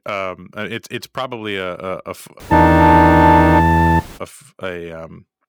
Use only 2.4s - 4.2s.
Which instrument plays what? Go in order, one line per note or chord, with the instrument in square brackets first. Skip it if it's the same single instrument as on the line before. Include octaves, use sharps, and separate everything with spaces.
[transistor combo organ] E2 A5 [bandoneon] D#3 D4 D#4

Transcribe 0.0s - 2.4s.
Um, uh, it's it's probably a